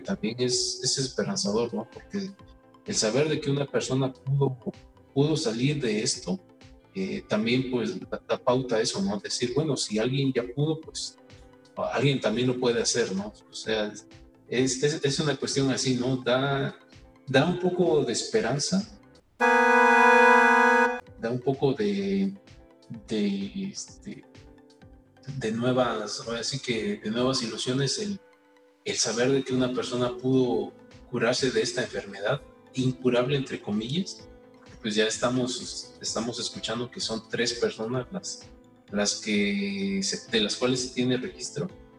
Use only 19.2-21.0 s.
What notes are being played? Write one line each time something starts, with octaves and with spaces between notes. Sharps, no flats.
A#3 B3 B4 G#5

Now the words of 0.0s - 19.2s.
también es, es esperanzador, ¿no? Porque el saber de que una persona pudo pudo salir de esto, eh, también pues da, pauta a eso, ¿no? Decir, bueno, si alguien ya pudo, pues alguien también lo puede hacer, ¿no? O sea, es, es, una cuestión así, ¿no? Da, da un poco de esperanza